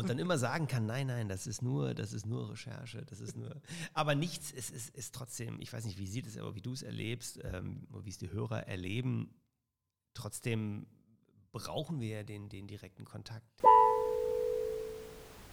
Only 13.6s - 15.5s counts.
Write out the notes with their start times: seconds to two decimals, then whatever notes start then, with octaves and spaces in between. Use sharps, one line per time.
13.64 A4 B4